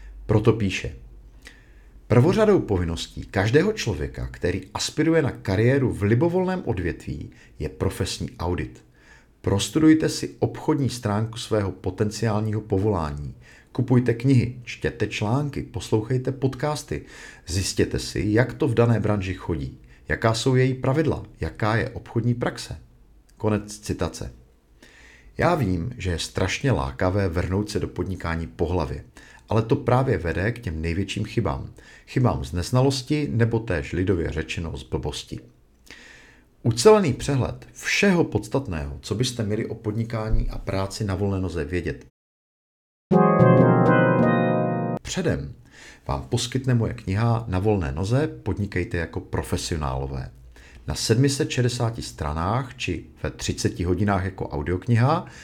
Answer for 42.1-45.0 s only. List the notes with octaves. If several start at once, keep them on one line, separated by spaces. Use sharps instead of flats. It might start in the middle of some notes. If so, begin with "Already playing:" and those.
E3 F#3 G#3 F#4 G#4 C5
B2 D3 F3 C5
C4 A#4
D#4 B4 C5
A#3 D#5